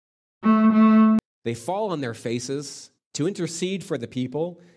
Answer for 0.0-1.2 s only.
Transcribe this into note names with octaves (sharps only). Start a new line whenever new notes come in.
A3
A3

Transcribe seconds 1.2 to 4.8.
They fall on their faces to intercede for the people,